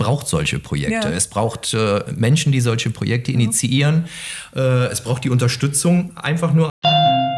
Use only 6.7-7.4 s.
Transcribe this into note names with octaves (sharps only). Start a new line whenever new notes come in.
D#3 F5
C3